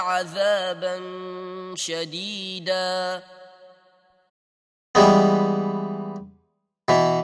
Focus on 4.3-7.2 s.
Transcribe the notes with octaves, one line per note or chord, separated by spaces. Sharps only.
E3 G3 G#3 B3
B2 E3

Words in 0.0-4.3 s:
عذابا شديدا